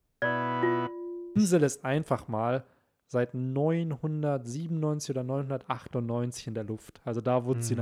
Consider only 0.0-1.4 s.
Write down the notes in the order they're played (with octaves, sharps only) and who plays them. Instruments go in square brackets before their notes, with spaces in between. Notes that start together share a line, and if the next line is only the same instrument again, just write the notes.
[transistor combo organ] B2 B3 E4 [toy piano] D5
[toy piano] F4